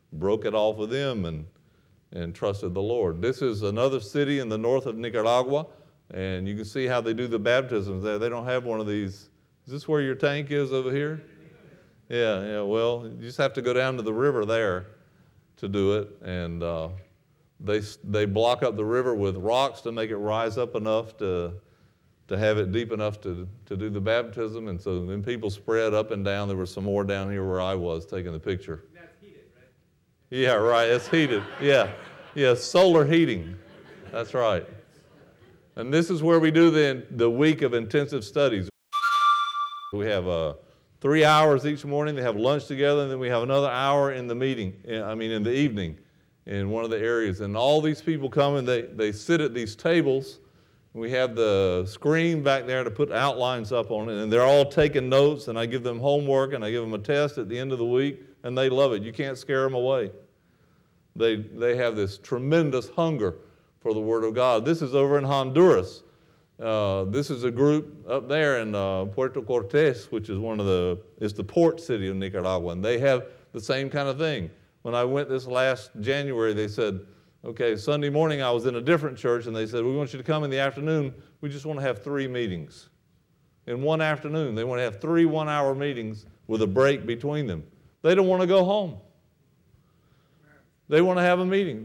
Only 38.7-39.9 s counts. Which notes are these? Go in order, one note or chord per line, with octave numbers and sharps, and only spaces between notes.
D6
F6
D6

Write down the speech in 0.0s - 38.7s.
broke it off with them and, and trusted the Lord. This is another city in the north of Nicaragua, and you can see how they do the baptisms there. They don't have one of these. Is this where your tank is over here? Yeah, yeah. Well, you just have to go down to the river there to do it, and uh, they they block up the river with rocks to make it rise up enough to to have it deep enough to to do the baptism. And so then people spread up and down. There were some more down here where I was taking the picture. Yeah, right. It's heated. Yeah. Yeah, solar heating. That's right. And this is where we do the, the week of intensive studies.